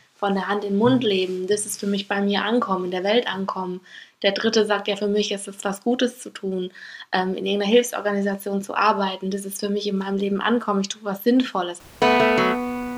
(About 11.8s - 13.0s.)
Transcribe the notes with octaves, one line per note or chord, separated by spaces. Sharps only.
A3 B3
A3
F#3